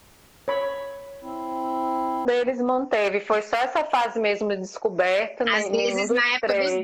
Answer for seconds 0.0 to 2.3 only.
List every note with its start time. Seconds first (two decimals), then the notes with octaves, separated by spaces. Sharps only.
0.48 C#5 B5
1.22 C4 E4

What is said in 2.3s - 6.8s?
deles manteve. Foi só essa fase mesmo de descoberta. Às vezes, na época três. dos